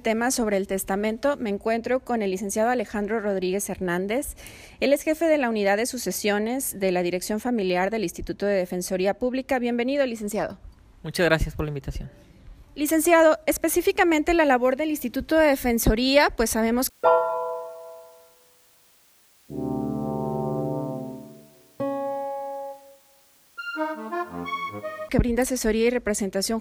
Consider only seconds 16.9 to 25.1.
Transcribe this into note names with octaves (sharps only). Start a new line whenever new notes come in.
B4 E5 A5 B5 C#6
D2 C3
C#4
F6
D#4
A3
F4
F2
C#6
G#2
D#5